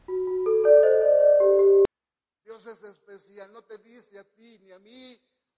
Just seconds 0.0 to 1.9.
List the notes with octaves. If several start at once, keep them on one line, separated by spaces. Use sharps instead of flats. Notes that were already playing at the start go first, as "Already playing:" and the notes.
F#4
F#4
A4
A4 D5
C5 D#5
D5
D5
G4
G4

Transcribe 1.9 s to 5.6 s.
Dios es especial. No te dice a ti ni a mí